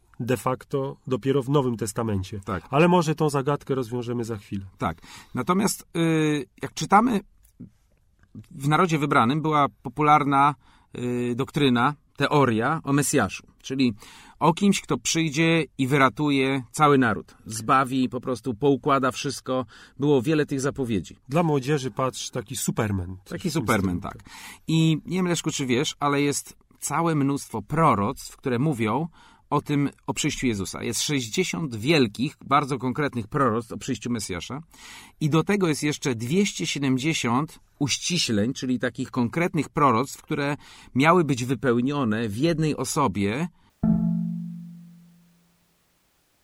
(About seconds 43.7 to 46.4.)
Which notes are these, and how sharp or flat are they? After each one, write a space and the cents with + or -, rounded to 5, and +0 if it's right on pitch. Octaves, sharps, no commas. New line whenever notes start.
F3 -30 A3 +0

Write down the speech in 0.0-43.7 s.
de facto dopiero w Nowym Testamencie. Tak. Ale może tą zagadkę rozwiążemy za chwilę. Tak. Natomiast y, jak czytamy, w narodzie wybranym była popularna doktryna, teoria o Mesjaszu, czyli o kimś, kto przyjdzie i wyratuje cały naród. Zbawi, po prostu poukłada wszystko. Było wiele tych zapowiedzi. Dla młodzieży patrz taki Superman. Taki Superman, tak. I nie wiem, Leszku, czy wiesz, ale jest całe mnóstwo proroctw, które mówią o tym, o przyjściu Jezusa. Jest 60 wielkich, bardzo konkretnych proroctw o przyjściu Mesjasza i do tego jest jeszcze 270 uściśleń, czyli takich konkretnych proroctw, które miały być wypełnione w jednej osobie,